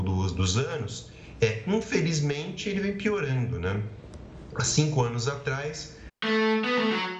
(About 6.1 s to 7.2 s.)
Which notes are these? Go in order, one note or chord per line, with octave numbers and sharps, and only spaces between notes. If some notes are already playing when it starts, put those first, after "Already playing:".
A3
B3
A3
F#3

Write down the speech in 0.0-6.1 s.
dos, dos anos, é, infelizmente ele vem piorando. Né? Há cinco anos atrás,